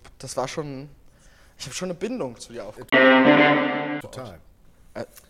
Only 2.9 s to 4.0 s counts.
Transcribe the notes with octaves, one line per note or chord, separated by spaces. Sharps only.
C3
D3
D3